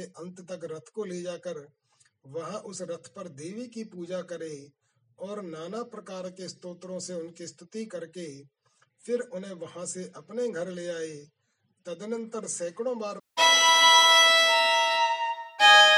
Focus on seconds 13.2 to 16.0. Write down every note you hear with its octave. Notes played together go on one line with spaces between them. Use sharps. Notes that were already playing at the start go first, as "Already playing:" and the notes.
E5 B5
A#5
D#5 G#5